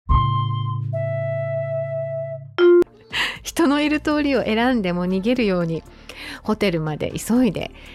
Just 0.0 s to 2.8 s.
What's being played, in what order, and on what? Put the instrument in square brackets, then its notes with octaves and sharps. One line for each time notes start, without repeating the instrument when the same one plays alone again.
[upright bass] A2 C#3 [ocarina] C6
[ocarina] E5
[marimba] F4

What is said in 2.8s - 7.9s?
人のいる通りを選んでも逃げるようにホテルまで急いで